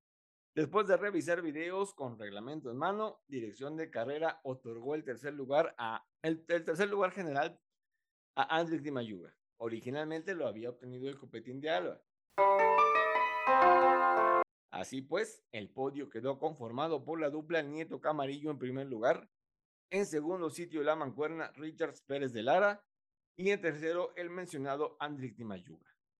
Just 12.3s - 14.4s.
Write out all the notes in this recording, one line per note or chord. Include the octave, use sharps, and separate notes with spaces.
G3
A4
D6
D#5
B5
C4
F4
C4
A3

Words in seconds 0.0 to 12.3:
Después de revisar videos con reglamento en mano, dirección de carrera otorgó el tercer lugar a el, tercer lugar general a Andrés Di Mayuga, Originalmente lo había obtenido el Copetín de Alba.